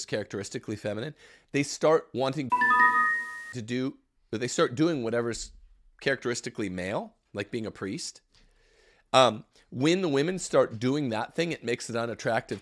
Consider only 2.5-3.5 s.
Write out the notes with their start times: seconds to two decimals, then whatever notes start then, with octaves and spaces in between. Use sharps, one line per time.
2.52 B5
2.61 A6
2.70 D#6
2.80 A#6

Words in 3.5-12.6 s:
to do, they start doing whatever is characteristically male, like being a priest. Um, when the women start doing that thing, it makes it unattractive